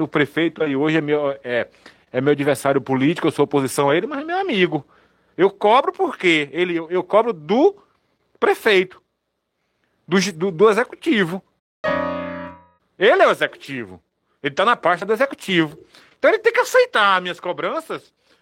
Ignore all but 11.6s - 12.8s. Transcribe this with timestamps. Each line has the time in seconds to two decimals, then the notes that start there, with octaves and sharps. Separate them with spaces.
11.84 F2 D4 C#5 D#5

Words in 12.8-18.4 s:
Ele é o executivo. Ele está na pasta do executivo. Então ele tem que aceitar minhas cobranças